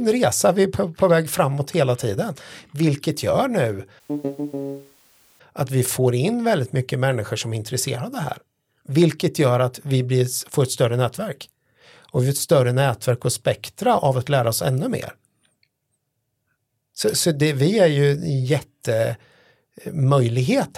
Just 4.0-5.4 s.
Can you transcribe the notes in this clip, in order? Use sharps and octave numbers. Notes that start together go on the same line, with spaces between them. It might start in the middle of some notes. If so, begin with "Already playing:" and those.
D3
C#3
D3
C#3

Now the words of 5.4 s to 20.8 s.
att vi får in väldigt mycket människor som är intresserade av det här. Vilket gör att vi blir, får ett större nätverk. Och vi får ett större nätverk och spektra av att lära oss ännu mer. Så, så det, vi är ju en jättemöjlighet